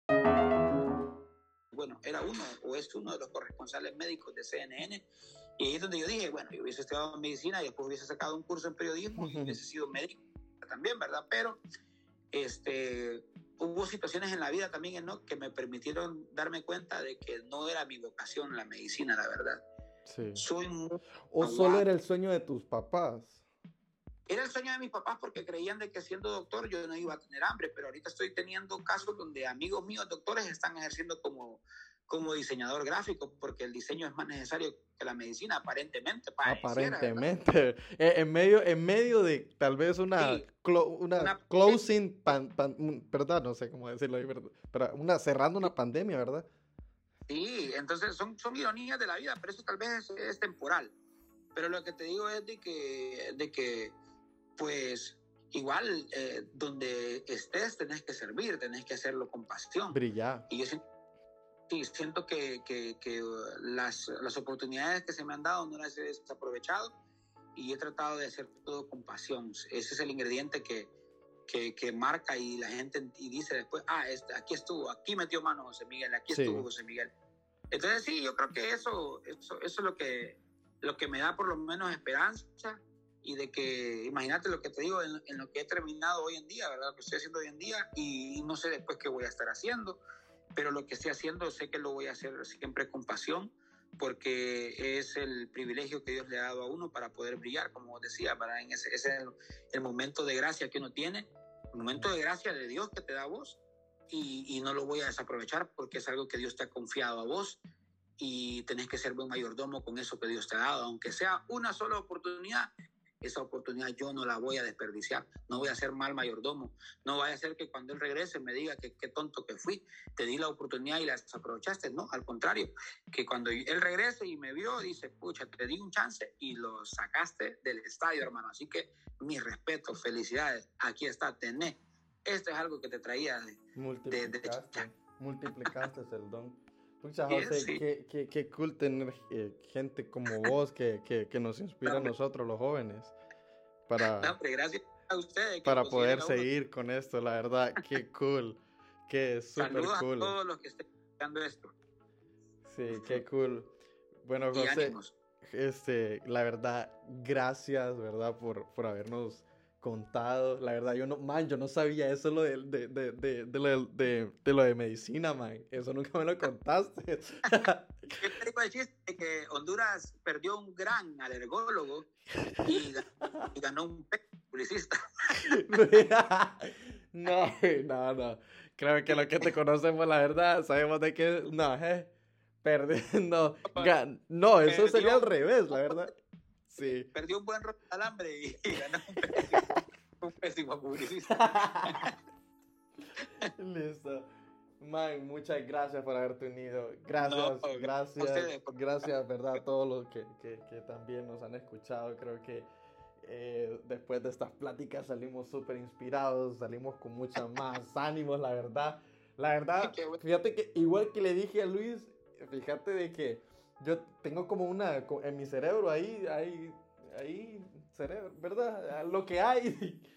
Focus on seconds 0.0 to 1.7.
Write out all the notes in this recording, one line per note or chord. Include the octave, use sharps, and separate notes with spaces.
C#3 D#5
E2 E5
E2 F5
E5
E3
C#3
E2